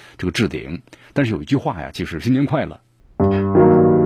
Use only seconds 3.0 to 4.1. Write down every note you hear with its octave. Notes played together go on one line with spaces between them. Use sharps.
G2
D#3 F#3 A#3